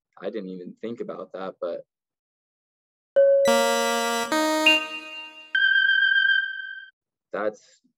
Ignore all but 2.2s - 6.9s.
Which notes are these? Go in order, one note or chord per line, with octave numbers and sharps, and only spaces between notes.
C#5
A#3 B6
D#4
D#7 F7
G6